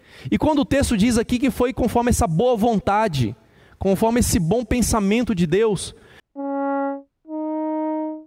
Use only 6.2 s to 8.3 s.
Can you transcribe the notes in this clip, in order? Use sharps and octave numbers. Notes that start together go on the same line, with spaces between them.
C#4
D#4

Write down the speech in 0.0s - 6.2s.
E quando o texto diz aqui que foi conforme essa boa vontade, conforme esse bom pensamento de Deus,